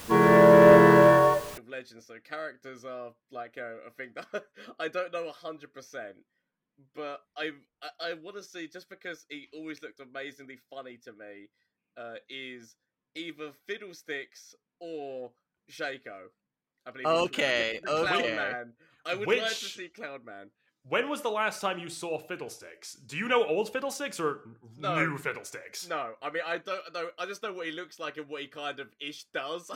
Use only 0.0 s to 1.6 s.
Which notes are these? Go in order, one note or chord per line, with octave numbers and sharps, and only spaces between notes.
C#3 F3 A3 E4 F#4 A#4 D5